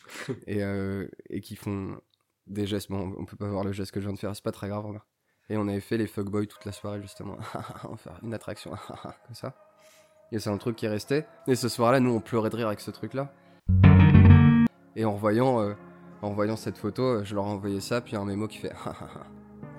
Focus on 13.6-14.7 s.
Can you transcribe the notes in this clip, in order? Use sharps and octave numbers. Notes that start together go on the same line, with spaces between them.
F#2
F#2 D3
D3 D#3
F#2 A3
A3
D3 A#3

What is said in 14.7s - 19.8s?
Et en voyant, euh, en voyant cette photo, euh, je leur ai envoyé ça, puis un mémo qui fait